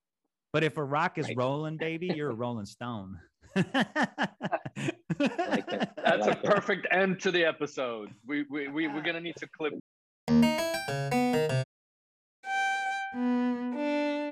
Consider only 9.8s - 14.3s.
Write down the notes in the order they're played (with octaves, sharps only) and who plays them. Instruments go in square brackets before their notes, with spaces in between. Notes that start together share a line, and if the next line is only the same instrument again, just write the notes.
[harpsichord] D#2
D#4
E4
G5
C#3
B3
D#3
C3
[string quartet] G5
B3
D4